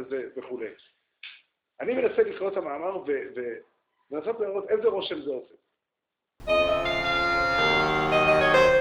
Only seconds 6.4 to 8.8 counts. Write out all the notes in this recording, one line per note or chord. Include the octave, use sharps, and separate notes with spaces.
F2 C#3 F3 D#5
E5
F5
F5
D#2 D#3 F#3
D#5
D#5
C#5
C5